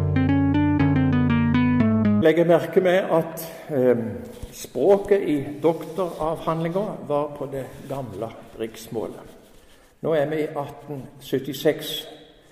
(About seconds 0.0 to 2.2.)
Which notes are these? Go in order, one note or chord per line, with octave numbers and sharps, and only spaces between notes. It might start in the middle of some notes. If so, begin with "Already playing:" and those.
Already playing: F#2 D3
C4
C#4
D4
F#2 D3 C#4
C4
B3
A#3
B3
G#2 A3
G#3